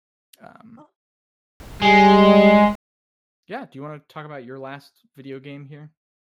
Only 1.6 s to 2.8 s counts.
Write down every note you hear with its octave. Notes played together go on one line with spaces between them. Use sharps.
G3 G#3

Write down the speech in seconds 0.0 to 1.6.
um, oh.